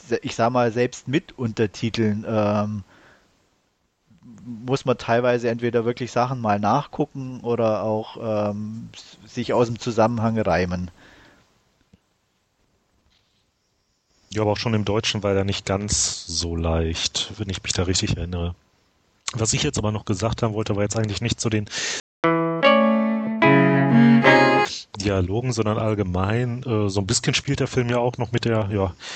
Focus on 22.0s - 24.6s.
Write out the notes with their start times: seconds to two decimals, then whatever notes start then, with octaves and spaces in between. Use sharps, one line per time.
22.24 E3
22.63 A3 C#4 C#5 D5
23.42 C#3 F#3 E4 G#4
23.87 C#3 A#3
24.24 C3 C#4 D#4 F4 G#4